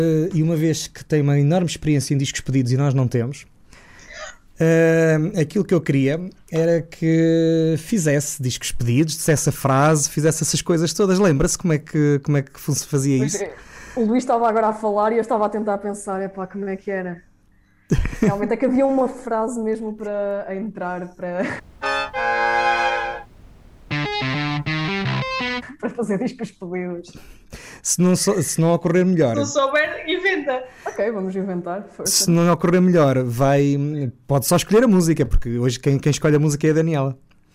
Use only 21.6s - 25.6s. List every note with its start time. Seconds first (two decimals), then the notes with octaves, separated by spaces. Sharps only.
21.83 C#3 G#3 C#4 D#5 A5
22.15 A#2 C5 G#5
23.91 D3
24.05 G#4
24.21 C3
24.35 D3
24.67 D#3
24.88 G3
25.05 C2
25.22 C5
25.40 B3